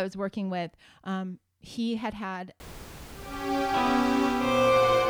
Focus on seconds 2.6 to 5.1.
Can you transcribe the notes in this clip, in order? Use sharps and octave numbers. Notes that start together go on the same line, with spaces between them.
C#4 G4
B3 E4
A#2 C5 F#5 D6